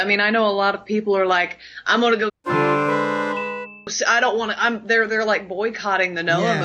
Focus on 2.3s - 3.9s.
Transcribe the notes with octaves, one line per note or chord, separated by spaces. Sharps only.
D3 G3 D4 F4 C5 C6 E6
G#3 B4
E7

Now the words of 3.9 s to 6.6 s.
See, I don't want to. I'm they're they're like boycotting the Noah Yeah.